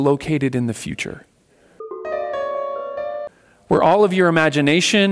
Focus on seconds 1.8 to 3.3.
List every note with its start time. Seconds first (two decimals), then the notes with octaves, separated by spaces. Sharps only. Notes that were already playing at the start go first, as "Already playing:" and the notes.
Already playing: A4
1.91 F#4
2.05 D#5
2.12 D5 F5
2.33 C#5 D5
2.55 E5
2.76 B4
2.97 D5 F5